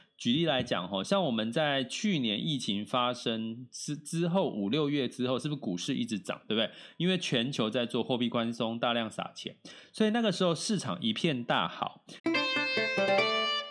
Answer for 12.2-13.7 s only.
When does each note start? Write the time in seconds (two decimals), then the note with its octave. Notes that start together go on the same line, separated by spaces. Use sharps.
12.26 E4
12.35 D4 C5
12.56 D4
12.77 A3
12.98 G3
13.08 G3
13.18 A3 D5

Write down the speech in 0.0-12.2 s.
举例来讲，哈，像我们在去年疫情发生之之后五六月之后，是不是股市一直涨，对不对？因为全球在做货币宽松，大量撒钱，所以那个时候市场一片大好，